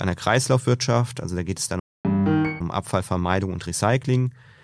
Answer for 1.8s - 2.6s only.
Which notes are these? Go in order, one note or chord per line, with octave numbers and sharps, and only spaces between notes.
G2
D#3
C#7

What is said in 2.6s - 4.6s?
um Abfallvermeidung und Recycling.